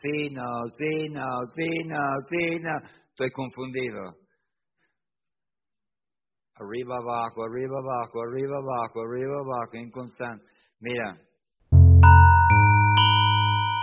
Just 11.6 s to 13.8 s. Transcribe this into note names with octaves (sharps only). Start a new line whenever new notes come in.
F2 C3
A#5 B5 F#6
G#2 D7
B5 F#7 G7